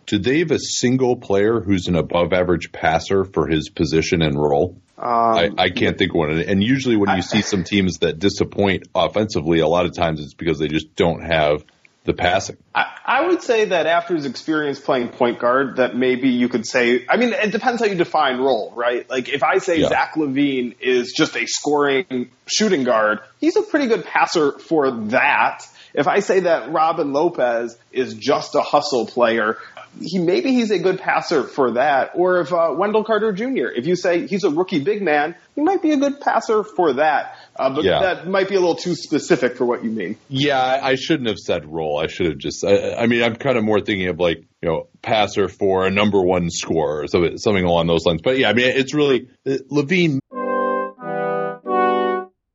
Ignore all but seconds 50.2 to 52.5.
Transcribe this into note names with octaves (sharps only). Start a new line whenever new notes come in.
G3 B3 D4 G4 C5
E3 G3 B3
G3 B3 D4 F#4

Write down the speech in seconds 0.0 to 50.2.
Do they have a single player who's an above average passer for his position and role? Um, I, I, can't think of one. And usually when you see some teams that disappoint offensively, a lot of times it's because they just don't have the passing. I, I, would say that after his experience playing point guard, that maybe you could say. I mean, it depends how you define role, right? Like if I say yeah. Zach LaVine is just a scoring shooting guard, he's a pretty good passer for that. If I say that Robin Lopez is just a hustle player, he maybe he's a good passer for that. Or if uh, Wendell Carter Jr., if you say he's a rookie big man, he might be a good passer for that. Uh, but yeah. that might be a little too specific for what you mean. Yeah, I shouldn't have said role. I should have just. I, I mean, I'm kind of more thinking of like you know passer for a number one scorer or something, along those lines. But yeah, I mean, it's really LaVine.